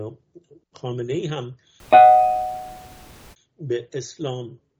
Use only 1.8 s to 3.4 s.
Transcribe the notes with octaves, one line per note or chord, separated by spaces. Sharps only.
D#5 F#5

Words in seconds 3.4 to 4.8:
به اسلام